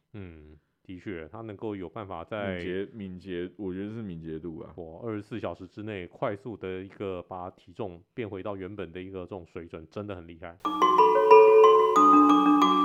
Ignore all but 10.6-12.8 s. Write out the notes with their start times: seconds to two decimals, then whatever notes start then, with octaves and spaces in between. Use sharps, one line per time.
10.65 D#4 D6
10.82 F#4 C6
10.98 A4 B5
11.15 C#5
11.31 A4 B5
11.48 F#4
11.64 F#4 C6
11.80 F#4
11.96 D4 D#6
12.13 D4
12.29 D4 D6
12.46 D4
12.62 F#4 D6